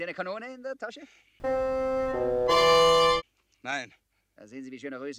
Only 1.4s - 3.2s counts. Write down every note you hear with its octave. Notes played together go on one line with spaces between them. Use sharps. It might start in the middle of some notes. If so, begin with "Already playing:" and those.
C4
B2
E3 D5 C6